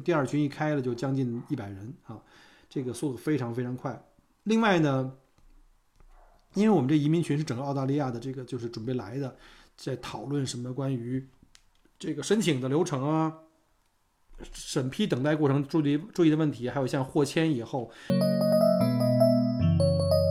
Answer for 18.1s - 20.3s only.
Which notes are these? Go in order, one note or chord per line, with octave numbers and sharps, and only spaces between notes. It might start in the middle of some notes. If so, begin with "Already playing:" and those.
Already playing: C#3 F#3 A#3 C#5
D#5
D#5
D#5
E5
B2 G#3 B3 E5
D#5
E5
F#2 C#3 E3
C#5
C#5
D#5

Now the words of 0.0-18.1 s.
第二群一开了就将近一百人啊，这个速度非常非常快。另外呢。因为我们这移民群是整个澳大利亚的这个就是准备来的，在讨论什么关于这个申请的流程啊、审批等待过程注意注意的问题，还有像获签以后